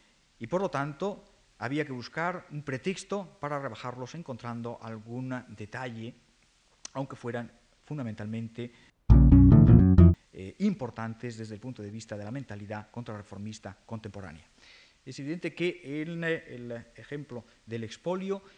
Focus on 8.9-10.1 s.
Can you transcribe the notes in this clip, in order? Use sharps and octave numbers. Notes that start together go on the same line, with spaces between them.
A#1 A#2 C#3
B1 F#2 C#4
A#1 A2 D3 E3
D1 A#1 E2 A#2
F#2
F2 E3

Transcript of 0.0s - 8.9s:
y por lo tanto había que buscar un pretexto para rebajarlos encontrando algún detalle, aunque fueran fundamentalmente